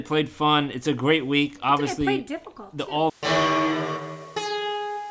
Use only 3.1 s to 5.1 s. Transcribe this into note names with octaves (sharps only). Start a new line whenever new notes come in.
D#2 A2 D3
G#4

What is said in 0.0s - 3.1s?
It played fun. It's a great week. Obviously, played difficult, The, all